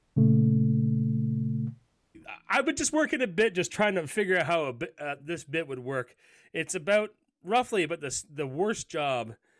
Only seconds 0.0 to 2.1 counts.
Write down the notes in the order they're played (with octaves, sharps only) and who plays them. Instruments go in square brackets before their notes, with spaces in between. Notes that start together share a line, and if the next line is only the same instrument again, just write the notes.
[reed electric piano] A#2 C#3 A3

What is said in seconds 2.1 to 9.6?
I've been just working a bit, just trying to figure out how a bit, uh, this bit would work. It's about roughly about this the worst job